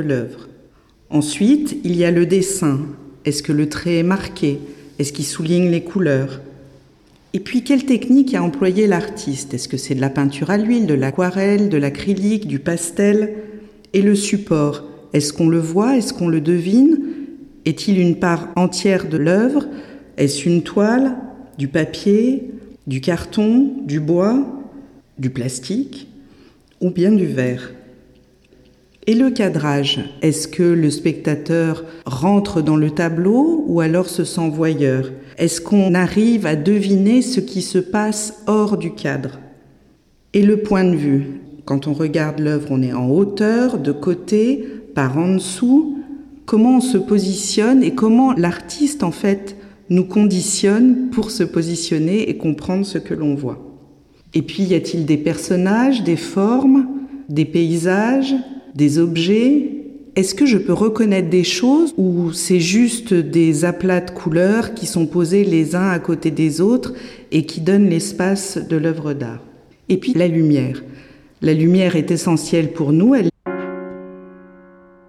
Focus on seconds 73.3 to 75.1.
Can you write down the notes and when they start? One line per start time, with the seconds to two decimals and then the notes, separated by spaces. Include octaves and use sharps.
73.46 F#3 C#4 F4